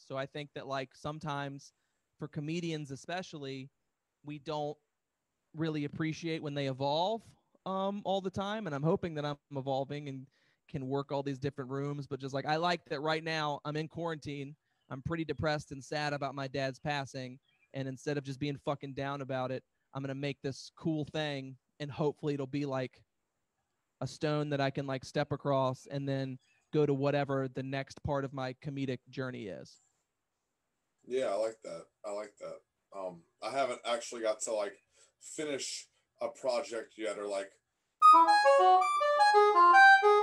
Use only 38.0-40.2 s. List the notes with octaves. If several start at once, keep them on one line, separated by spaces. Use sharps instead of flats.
D#6
E4
G#5
C#5
F#4
D6
D5
G#5
G#4
F4
G5
G#4